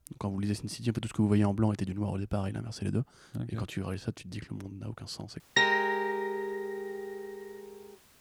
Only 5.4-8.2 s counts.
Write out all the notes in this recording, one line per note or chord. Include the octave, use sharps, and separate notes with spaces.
G#3 G4 A#4 A#6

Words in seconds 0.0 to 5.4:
quand vous lisez Sin City, tout ce que vous voyez en blanc était du noir au départ, et il a inversé les deux. Et quand tu réalises ça, tu te dis que le monde n'a aucun sens et